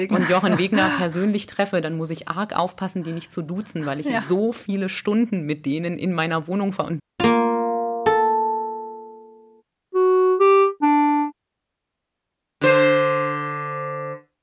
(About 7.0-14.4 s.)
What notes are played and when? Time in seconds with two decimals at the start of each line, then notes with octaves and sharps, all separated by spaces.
7.20 A#3 F4
8.06 A4
9.95 F#4
10.40 G4
10.82 D4
12.61 D3 C5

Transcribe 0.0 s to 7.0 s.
Wegner. und Jochen Wegner persönlich treffe, dann muss ich arg aufpassen, die nicht zu duzen, weil ich ja. so viele Stunden mit denen in meiner Wohnung und